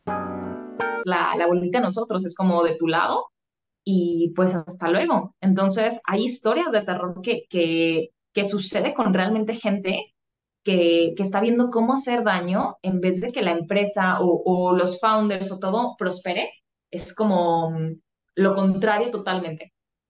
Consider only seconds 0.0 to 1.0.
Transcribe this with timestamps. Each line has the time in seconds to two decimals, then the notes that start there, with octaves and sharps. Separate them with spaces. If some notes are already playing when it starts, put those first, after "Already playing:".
0.07 F#2 B2 G3 D4 G#4
0.43 A3
0.80 A4 A#4 G5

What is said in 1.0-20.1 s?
la, la bolita a nosotros, es como de tu lado, y pues hasta luego. Entonces, hay historias de terror que, que, que sucede con realmente gente que, que, está viendo cómo hacer daño en vez de que la empresa o, o los founders o todo prospere. Es como mm, lo contrario totalmente.